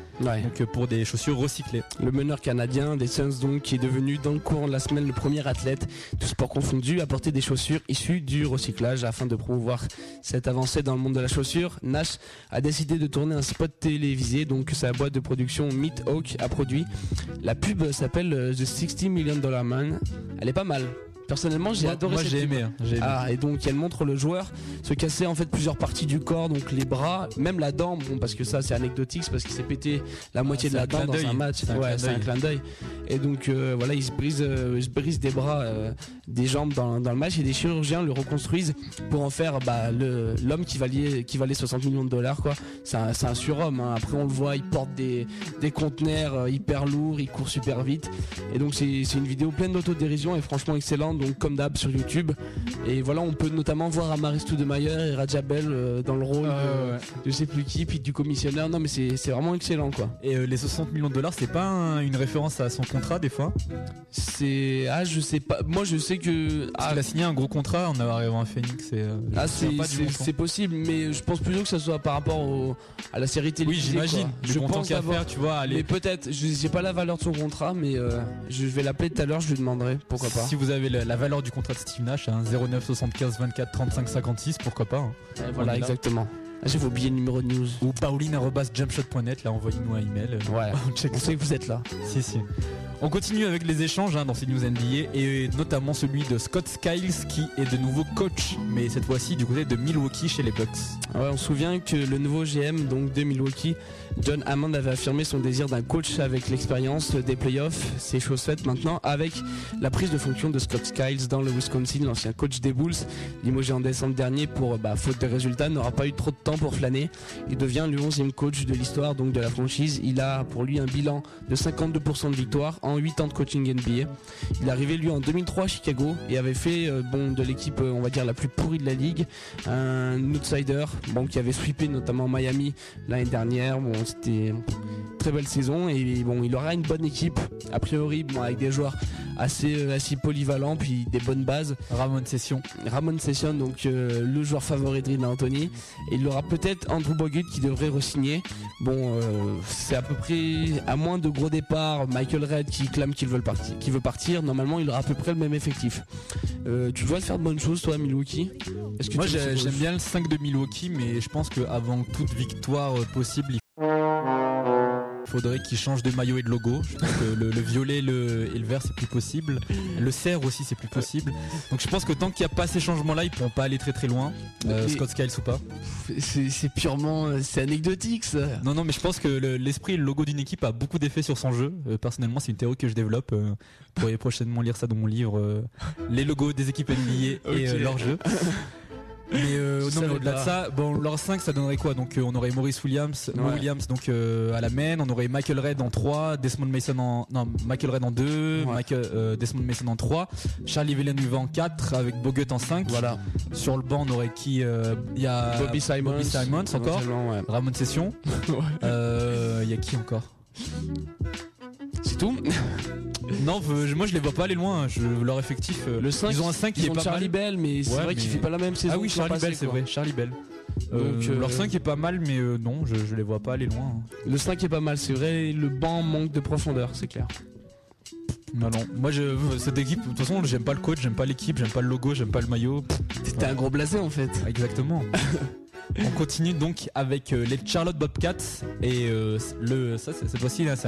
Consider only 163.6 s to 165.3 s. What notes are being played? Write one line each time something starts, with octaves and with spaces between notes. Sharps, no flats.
D#3
C3
B2